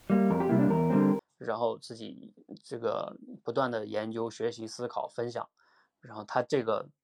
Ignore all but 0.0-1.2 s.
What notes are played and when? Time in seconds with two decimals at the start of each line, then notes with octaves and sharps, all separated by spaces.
0.10 G3 A#3
0.30 F2 A#4
0.40 G4
0.49 C3 G3 A#3 E4
0.59 D4
0.70 E2 A#4
0.90 D3 G3 C4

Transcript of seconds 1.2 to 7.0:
然后自己这个不断的研究、学习、思考、分享，然后他这个。